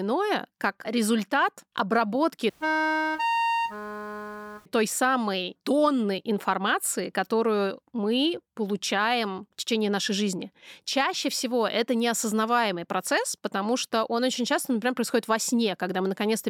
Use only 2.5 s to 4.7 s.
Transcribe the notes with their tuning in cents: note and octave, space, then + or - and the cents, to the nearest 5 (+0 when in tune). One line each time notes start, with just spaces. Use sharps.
D#4 +10
A#5 -15
G#3 +15